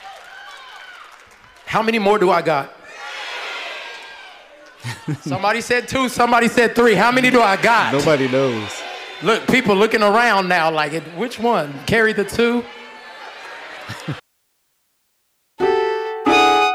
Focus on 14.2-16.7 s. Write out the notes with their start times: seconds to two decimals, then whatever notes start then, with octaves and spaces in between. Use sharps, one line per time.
15.60 F#4 G4 A4
16.26 D4 E4 G#4 A4 F#5 D#6